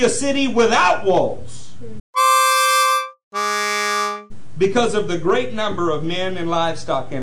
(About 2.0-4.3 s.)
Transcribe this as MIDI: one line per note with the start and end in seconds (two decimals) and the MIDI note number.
2.17 3.06 72
2.17 3.06 84
2.17 3.06 86
3.35 4.23 56
3.35 4.23 86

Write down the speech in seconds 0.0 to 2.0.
a city without walls